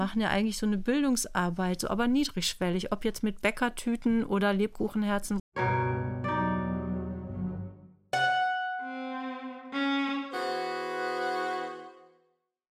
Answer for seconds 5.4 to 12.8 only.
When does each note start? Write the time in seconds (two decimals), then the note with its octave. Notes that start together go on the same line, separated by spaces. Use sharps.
5.56 C#2 G2 B2 G3 A#4 C#5
6.24 E2 F#3 G3 D#4 D5
7.26 G1 F#3
8.13 F#5
8.81 C4
9.73 C#4
10.32 E3 B3 F#4 G#4 C5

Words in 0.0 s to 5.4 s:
machen ja eigentlich so eine Bildungsarbeit, so aber niedrigschwellig ob jetzt mit Bäckertüten oder Lebkuchenherzen,